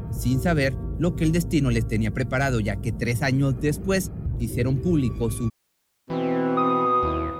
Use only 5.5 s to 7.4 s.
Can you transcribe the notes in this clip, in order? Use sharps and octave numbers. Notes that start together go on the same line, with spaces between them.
B2 E3 C4
D#6
D#2 E4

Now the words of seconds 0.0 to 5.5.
sin saber lo que el destino les tenía preparado, ya que tres años después hicieron público su